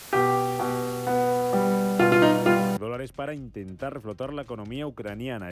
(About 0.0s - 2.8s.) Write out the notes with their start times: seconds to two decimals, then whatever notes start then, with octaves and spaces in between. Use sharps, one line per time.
0.13 B2 G4
0.59 B2
1.07 B3
1.53 G3
1.99 B2 F4
2.12 F4
2.22 D#4
2.46 G3 F4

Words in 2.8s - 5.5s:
dólares para intentar reflotar la economía ucraniana.